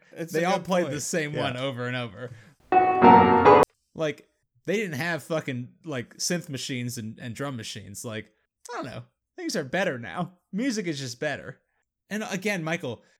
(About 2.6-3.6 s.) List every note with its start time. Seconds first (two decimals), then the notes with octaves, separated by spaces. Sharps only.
2.72 F#4
3.02 F#2 A#3 F#4 A#4 A5
3.45 D3 G#4 B4 C#6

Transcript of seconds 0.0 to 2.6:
It's they all played point. the same Yeah. one over and over.